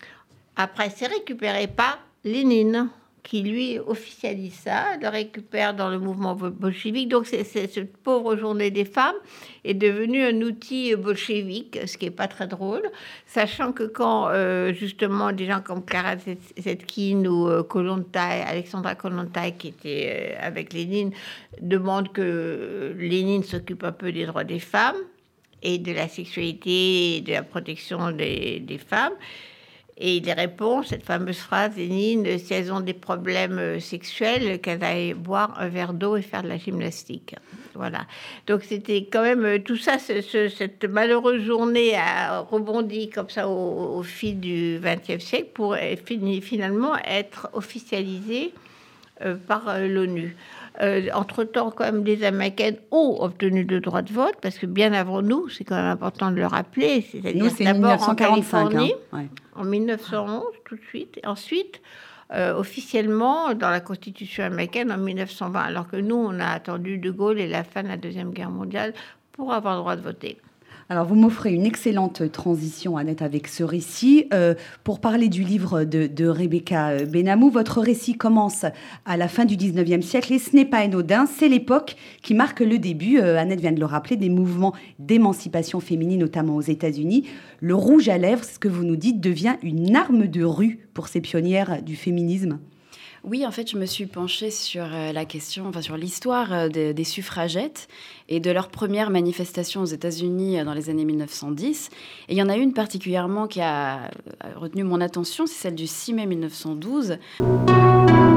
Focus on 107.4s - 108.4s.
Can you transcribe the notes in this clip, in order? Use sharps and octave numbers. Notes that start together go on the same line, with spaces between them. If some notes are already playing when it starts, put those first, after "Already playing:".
Already playing: B1
B2 F#4
B1 E4